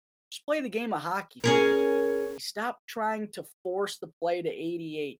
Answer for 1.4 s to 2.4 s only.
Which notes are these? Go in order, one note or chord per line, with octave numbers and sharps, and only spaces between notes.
C#4 G#4 A#4